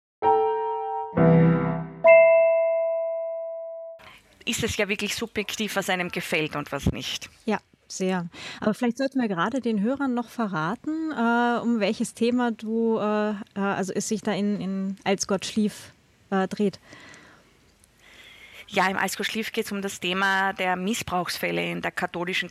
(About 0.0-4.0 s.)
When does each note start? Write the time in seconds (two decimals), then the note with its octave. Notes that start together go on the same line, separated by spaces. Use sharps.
0.22 A4 G5 A#5
1.17 C2 E3 B3
2.04 E5 B5 C7 E7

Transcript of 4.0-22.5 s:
ist es ja wirklich subjektiv, was einem gefällt und was nicht. Ja, sehr. Aber vielleicht sollten wir gerade den Hörern noch verraten, äh, um welches Thema du, äh, äh, also es sich da in, in Als Gott schlief äh, dreht. Ja, im Als Gott schlief geht es um das Thema der Missbrauchsfälle in der katholischen